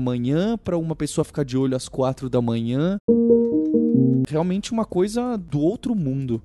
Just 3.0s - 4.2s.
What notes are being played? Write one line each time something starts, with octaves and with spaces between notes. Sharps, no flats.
A#3
A#4
D#4
A#3
C3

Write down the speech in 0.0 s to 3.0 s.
manhã, para uma pessoa ficar de olho às quatro da manhã.